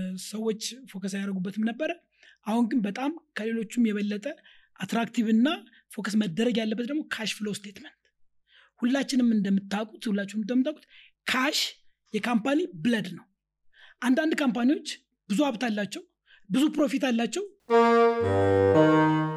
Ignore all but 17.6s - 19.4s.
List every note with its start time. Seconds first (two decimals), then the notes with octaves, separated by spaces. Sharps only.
17.70 A#3
18.22 G2
18.73 D#3